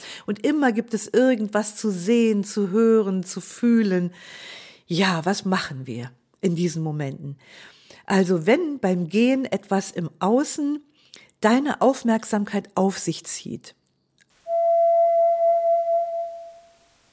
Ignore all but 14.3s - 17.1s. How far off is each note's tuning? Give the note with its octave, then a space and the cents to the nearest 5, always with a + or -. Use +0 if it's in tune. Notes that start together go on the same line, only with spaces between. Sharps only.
E5 +40